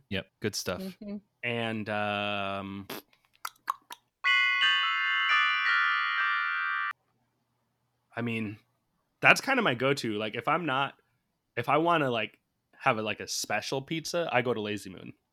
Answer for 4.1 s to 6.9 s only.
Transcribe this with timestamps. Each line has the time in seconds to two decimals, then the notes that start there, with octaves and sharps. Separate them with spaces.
4.24 C#6 F#6 B6 C7 D#7 F#7
4.61 D#6 G6 A6 D#7 F7 F#7
4.83 E6
5.29 D6 D#6 F#6 A6 D7 F7
5.65 F6 F#6 A#6 B6
6.18 D6 G6